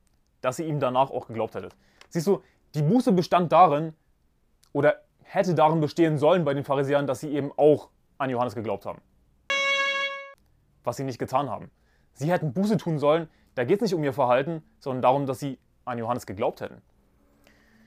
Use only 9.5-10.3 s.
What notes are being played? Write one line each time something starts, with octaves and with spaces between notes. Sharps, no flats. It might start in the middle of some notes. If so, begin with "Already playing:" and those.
Already playing: C#5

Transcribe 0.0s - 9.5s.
Dass ihr ihm danach auch geglaubt hättet. Siehst du, die Buße bestand darin, oder hätte darin bestehen sollen bei den Pharisäern, dass sie eben auch an Johannes geglaubt haben.